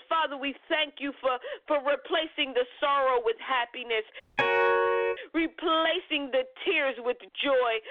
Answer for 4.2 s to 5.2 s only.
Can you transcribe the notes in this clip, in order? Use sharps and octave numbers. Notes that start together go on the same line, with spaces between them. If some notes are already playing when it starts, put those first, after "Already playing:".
F#4 A#4 C#5 G#5